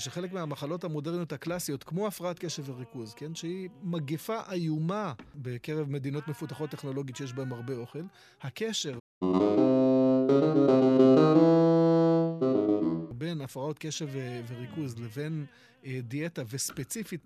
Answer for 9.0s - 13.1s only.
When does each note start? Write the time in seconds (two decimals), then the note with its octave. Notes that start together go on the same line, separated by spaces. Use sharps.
9.21 F#2
9.33 F#2
9.39 G#2
9.57 C3
10.28 C#3
10.41 D#3
10.55 C#3
10.67 C3
10.81 C3
10.98 C3
11.16 D#3
11.34 E3
12.41 C3
12.54 G#2
12.68 G#2
12.81 E2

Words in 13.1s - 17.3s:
בין הפרעות קשב וריכוז לבין אה, דיאטה וספציפית